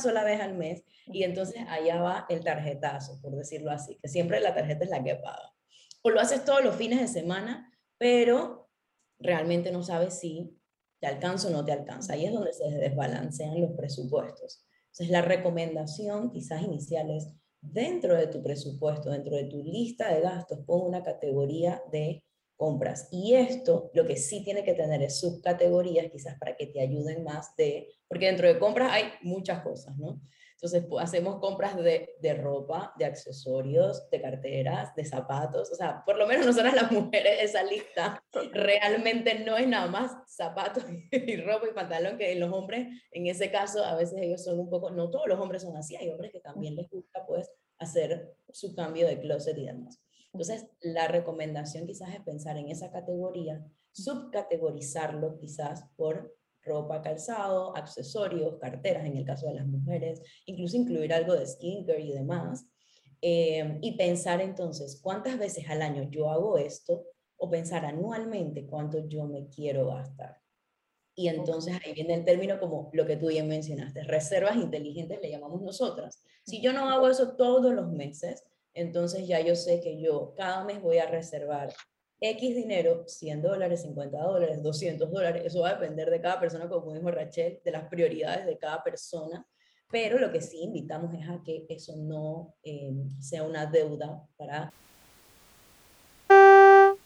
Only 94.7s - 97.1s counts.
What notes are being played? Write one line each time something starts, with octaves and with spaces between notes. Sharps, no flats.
G4